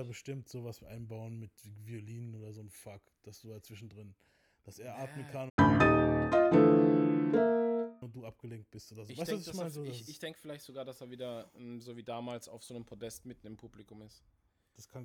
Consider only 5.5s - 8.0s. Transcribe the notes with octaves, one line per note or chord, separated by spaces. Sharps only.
A1 D2 B5 G6
D#1 D#4 G4 D#6 A6 D#7
F4 D#5
D3 E3 F3 A3
A#3 E5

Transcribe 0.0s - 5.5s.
bestimmt sowas einbauen mit Violinen oder so ein Fuck, dass du da zwischendrin, dass er atmen Ja. kann